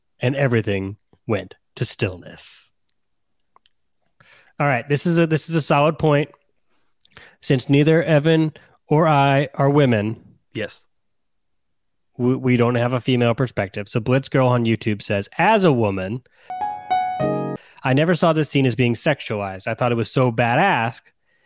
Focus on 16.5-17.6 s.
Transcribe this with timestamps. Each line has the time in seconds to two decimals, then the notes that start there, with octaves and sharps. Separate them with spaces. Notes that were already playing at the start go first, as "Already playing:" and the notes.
Already playing: F#5
16.61 G#5
16.91 F#5
17.20 C#3 F#3 A#3 D#4 G#4 D#5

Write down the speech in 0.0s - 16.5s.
and everything went to stillness. All right, this is a this is a solid point. Since neither Evan or I are women, Yes. we, we don't have a female perspective. So Blitz Girl on YouTube says, as a woman,